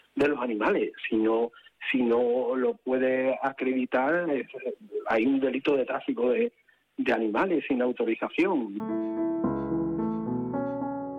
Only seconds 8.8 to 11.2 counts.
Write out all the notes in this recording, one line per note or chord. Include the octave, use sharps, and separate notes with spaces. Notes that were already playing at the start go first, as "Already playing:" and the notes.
Already playing: A3
E4
E4
C#2
E3
A3
B2
C#4
C#4